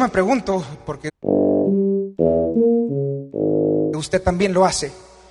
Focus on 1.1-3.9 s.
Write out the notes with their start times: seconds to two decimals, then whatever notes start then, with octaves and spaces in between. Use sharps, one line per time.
1.24 G1
1.67 G3
2.19 E2
2.56 A#3
2.90 C#3
3.34 G#1